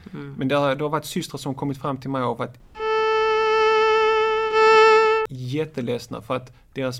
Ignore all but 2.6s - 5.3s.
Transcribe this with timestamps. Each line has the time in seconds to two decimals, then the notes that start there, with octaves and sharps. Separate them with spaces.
2.79 A4
4.53 A4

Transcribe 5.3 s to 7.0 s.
jätteledsna för att deras